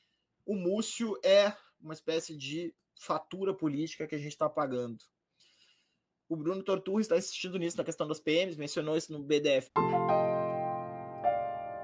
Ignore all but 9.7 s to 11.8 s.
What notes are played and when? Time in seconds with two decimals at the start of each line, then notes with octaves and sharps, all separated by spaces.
9.76 C3 F3 A3 A5 C6
9.92 F5 A5
10.09 D#5 G5
11.24 D5 F5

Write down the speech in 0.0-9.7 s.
o Múcio é uma espécie de fatura política que a gente está pagando. O Bruno Torturri está insistindo nisso, na questão das PMs, mencionou isso no BDF.